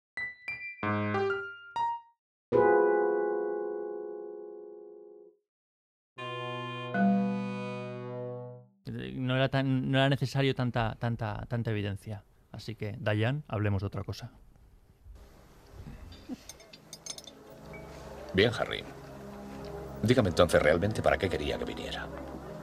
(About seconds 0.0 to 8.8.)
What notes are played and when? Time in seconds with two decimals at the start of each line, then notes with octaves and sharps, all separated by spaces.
0.17 B6
0.48 D7
0.83 G#2
1.14 G4
1.30 F6
1.76 A#5
2.52 F4 F#4 G#4 B4 C5
6.18 B2 F4
6.94 G3 B3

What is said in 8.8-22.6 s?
no era, tan, no era necesario tanta, tanta, tanta evidencia. Así que, Dayan, hablemos de otra cosa. Bien, Harry. Dígame entonces realmente para qué quería que viniera.